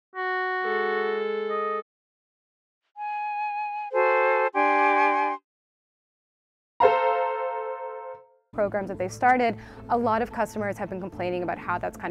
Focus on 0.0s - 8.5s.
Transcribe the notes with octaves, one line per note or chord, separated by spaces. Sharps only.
F#4
G#3 A4
D#5
G#5
F#4 A4 C5 G#5
D4 G4 G#5 C6
A4 C5 F5 A#5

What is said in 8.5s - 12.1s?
programs that they've started, a lot of customers have been complaining about how that's kind